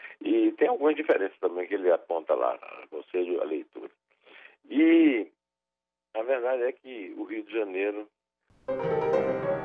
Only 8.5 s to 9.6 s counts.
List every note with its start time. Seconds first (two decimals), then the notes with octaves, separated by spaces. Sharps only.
8.68 C3 C5
8.79 A#4
8.83 D#3
8.91 A4
8.98 G3 A#4
9.13 C2 C5
9.27 C3 C5
9.42 D#3 C#5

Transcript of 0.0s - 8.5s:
E tem algumas diferenças também que ele aponta lá, aconselho a leitura. E a verdade é que o Rio de Janeiro,